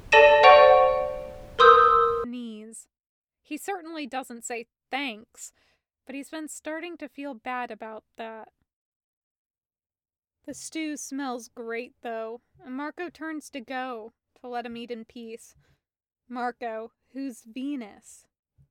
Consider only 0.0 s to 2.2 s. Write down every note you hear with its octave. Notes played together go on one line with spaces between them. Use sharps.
A4 D5 A5 A#6 D#7 E7
C5 D5 F#5 C#6 D7 F7
A#4 B4 C6 D#6 E6 G6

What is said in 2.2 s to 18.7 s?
knees. He certainly doesn't say thanks, but he's been starting to feel bad about that. The stew smells great, though, and Marco turns to go to let him eat in peace. Marco, who's Venus.